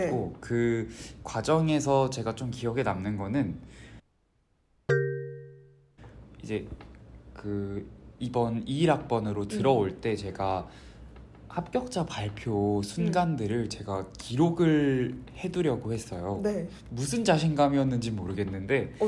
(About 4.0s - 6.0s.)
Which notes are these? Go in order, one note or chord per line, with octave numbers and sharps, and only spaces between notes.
C#3 G4 A#4 G6 A#6